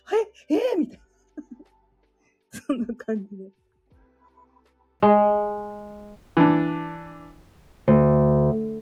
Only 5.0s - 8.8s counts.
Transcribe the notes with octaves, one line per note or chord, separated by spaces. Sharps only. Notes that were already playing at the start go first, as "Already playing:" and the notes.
G#3
E3 D4
D2